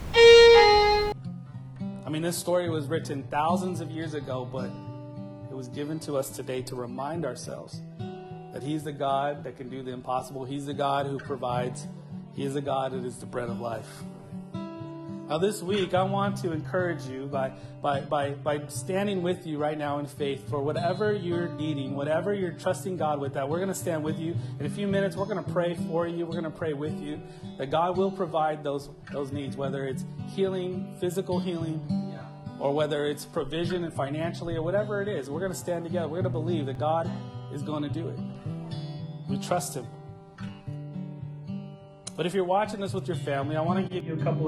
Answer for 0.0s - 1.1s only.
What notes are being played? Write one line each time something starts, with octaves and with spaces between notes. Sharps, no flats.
A#4
G#4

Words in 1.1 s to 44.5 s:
I mean, this story was written thousands of years ago, but it was given to us today to remind ourselves that He's the God that can do the impossible. He's the God who provides. He is the God that is the bread of life. Now, this week, I want to encourage you by, by, by, by standing with you right now in faith for whatever you're needing, whatever you're trusting God with, that we're going to stand with you. In a few minutes, we're going to pray for you. We're going to pray with you. That God will provide those, those needs, whether it's healing, physical healing, or whether it's provision and financially, or whatever it is. We're going to stand together. We're going to believe that God is going to do it. We trust Him. But if you're watching this with your family, I want to give you a couple